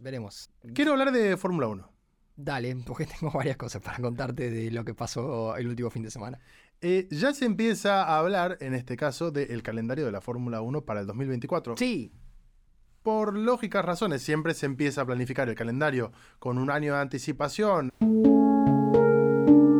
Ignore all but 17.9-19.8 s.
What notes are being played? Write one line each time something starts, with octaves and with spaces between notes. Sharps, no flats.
A3
C#4
C#3
A#4
D4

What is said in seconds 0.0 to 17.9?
veremos. Quiero hablar de Fórmula 1. Dale, porque tengo varias cosas para contarte de lo que pasó el último fin de semana. Eh, ya se empieza a hablar, en este caso, del calendario de la Fórmula 1 para el 2024. Sí, Por lógicas razones, siempre se empieza a planificar el calendario con un año de anticipación,